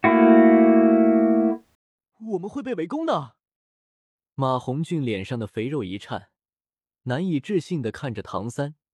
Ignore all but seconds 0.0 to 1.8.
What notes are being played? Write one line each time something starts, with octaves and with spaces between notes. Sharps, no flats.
A3 A#3 E4 F#4